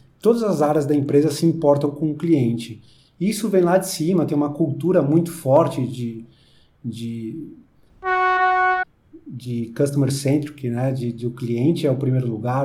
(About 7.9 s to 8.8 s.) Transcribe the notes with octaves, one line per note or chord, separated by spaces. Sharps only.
F#4
F#4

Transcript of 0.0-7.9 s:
Todas as áreas da empresa se importam com o cliente. Isso vem lá de cima, tem uma cultura muito forte de, de,